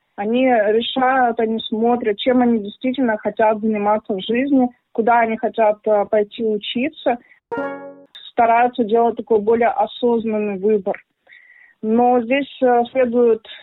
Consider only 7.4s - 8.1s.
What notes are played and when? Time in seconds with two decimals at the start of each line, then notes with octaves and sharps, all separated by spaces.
7.52 A#4
7.57 C#4
7.63 C#5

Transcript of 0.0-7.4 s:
они решают, они смотрят, чем они действительно хотят заниматься в жизни, куда они хотят э, пойти учиться,